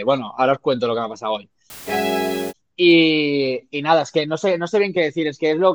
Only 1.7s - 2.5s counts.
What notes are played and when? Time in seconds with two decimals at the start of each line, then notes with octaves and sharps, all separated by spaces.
1.88 F#2 G#3 E5 F#5 G#5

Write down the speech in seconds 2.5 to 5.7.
Y, nada, es que no sé, no sé bien qué decir, es que es lo